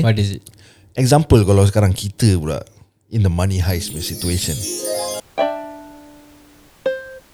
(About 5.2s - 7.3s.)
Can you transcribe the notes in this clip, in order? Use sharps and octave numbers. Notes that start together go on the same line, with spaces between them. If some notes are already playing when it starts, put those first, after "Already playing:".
D4 D5 E5 G5
C5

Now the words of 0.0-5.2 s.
What is it? Example kalau sekarang kita pula In the money heist punya situation.